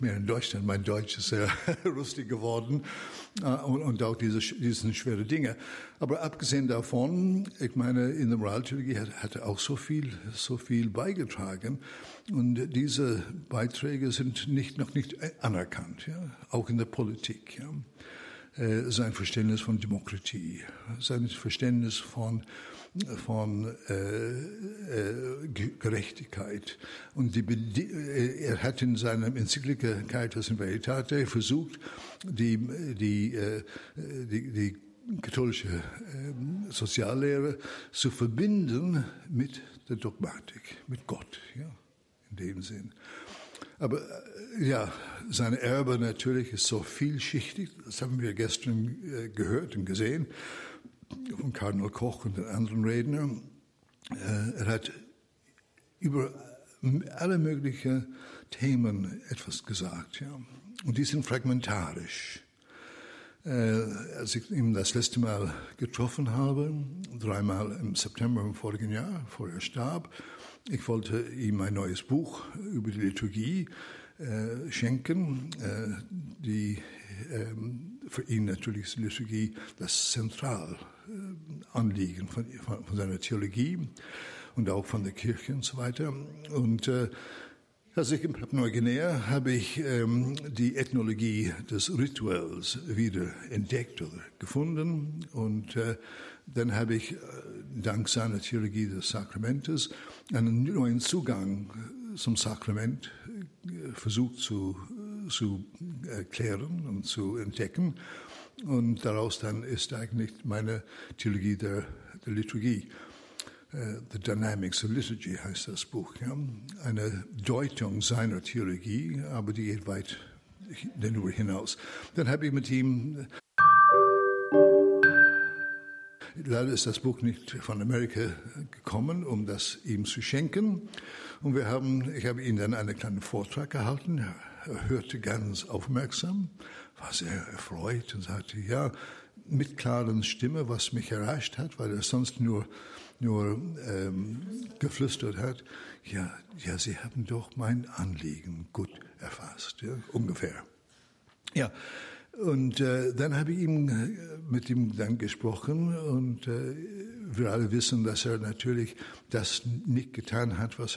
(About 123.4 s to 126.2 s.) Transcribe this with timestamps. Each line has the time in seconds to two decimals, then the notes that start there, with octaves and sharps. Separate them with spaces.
123.58 D6 G6
123.89 G4 B4 D5
124.52 D4 G4 D5
125.03 G6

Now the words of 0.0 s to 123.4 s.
mehr in Deutschland. Mein Deutsch ist sehr rustig geworden äh, und, und auch diese, diese schwere Dinge. Aber abgesehen davon, ich meine, in der Moraltheologie hat, hat auch so viel, so viel beigetragen. Und diese Beiträge sind nicht, noch nicht anerkannt, ja, auch in der Politik. Ja. Äh, sein Verständnis von Demokratie, sein Verständnis von, von äh, äh, Gerechtigkeit. Und die, äh, er hat in seinem Enzyklika Caritas in Veritate versucht, die, die, äh, die, die katholische äh, Soziallehre zu verbinden mit der Dogmatik, mit Gott, ja, in dem Sinn. Aber äh, ja, sein Erbe natürlich ist so vielschichtig. Das haben wir gestern äh, gehört und gesehen von Kardinal Koch und den anderen Rednern. Äh, er hat über alle möglichen Themen etwas gesagt. Ja. Und die sind fragmentarisch. Als ich ihn das letzte Mal getroffen habe, dreimal im September im vorigen Jahr, bevor er starb, ich wollte ihm ein neues Buch über die Liturgie äh, schenken, äh, die ähm, für ihn natürlich ist die Liturgie das Zentralanliegen von, von, von, seiner Theologie und auch von der Kirche und so weiter. Und äh, als ich in Papua-Neuguinea habe ich ähm, die Ethnologie des Rituals wieder entdeckt oder gefunden. Und äh, dann habe ich äh, dank seiner Theologie des Sakramentes einen neuen Zugang zum Sakrament äh, versucht zu, zu erklären und zu entdecken. Und daraus dann ist eigentlich meine Theologie der, der Liturgie. äh, The Dynamics of Liturgy heißt das Buch. Ja? Eine Deutung seiner Theologie, aber die geht weit darüber hinaus. Dann habe ich mit ihm,